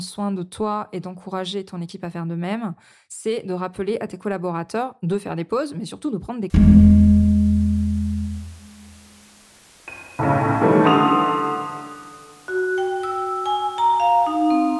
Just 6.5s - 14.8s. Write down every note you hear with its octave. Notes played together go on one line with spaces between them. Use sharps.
E2 G#3
D#7
B1 A2 C#3
D#3 E3 G3 A3 C#4 D#4
D3 C6 D#6 F7
F#4
G5
E6
G#5
A#5
F5
D#4
C4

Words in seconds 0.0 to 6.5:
soin de toi et d'encourager ton équipe à faire de même, c'est de rappeler à tes collaborateurs de faire des pauses, mais surtout de prendre des